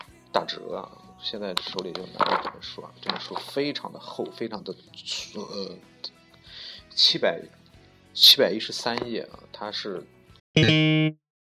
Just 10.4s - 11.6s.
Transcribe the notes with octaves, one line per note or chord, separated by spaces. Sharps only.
D#3
A2
D#3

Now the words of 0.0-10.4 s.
打折啊，现在手里就拿到这本书啊，这本书非常的厚，非常的呃。七百七百一十三页啊，它是